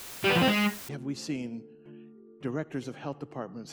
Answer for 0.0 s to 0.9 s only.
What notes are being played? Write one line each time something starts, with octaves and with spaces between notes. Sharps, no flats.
G3
B3
F3
C4
G#3